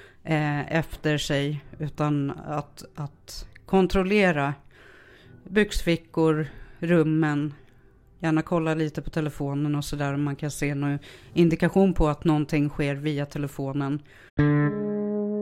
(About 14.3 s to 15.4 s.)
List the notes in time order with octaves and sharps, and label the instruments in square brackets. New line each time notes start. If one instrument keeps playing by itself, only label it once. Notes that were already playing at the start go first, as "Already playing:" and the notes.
[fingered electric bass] D3
[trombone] G#3